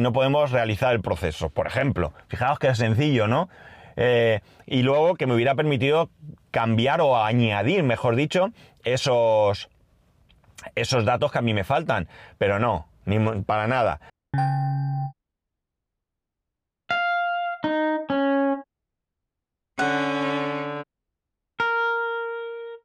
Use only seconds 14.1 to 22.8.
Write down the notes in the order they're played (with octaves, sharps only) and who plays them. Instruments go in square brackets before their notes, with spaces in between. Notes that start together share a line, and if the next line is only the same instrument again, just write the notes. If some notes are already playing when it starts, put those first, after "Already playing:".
[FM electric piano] C#3 G5
[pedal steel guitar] F5
D#4
C#4
[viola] D3 [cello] C#4 [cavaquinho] F#5
[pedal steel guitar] A#4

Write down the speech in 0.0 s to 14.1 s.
no podemos realizar el proceso, por ejemplo. Fijaos que es sencillo, ¿no? Eh, y luego que me hubiera permitido cambiar o añadir, mejor dicho, esos, esos datos que a mí me faltan. Pero no, ni para nada.